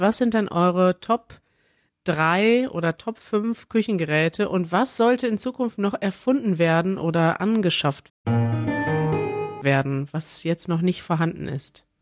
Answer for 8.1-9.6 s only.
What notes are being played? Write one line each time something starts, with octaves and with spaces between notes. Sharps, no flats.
A#2
D#4
D4
D#3
G#4